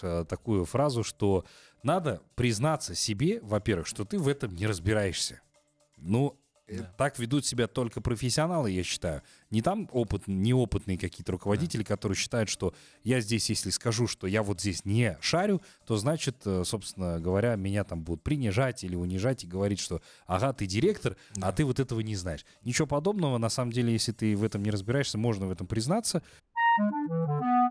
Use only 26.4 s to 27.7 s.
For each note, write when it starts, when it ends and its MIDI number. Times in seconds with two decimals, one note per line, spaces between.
26.57 26.77 82
26.78 26.87 56
26.92 27.03 62
27.07 27.23 52
27.26 27.37 50
27.41 27.66 59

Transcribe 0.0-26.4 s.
э, такую фразу, что надо признаться себе, во-первых, что ты в этом не разбираешься. Ну, Да. так ведут себя только профессионалы, я считаю. Не там опыт, неопытные какие-то руководители, которые считают, что я здесь, если скажу, что я вот здесь не шарю, то значит, э, собственно говоря, меня там будут принижать или унижать и говорить, что ага, ты директор, а ты вот этого не знаешь. Ничего подобного, на самом деле, если ты в этом не разбираешься, можно в этом признаться,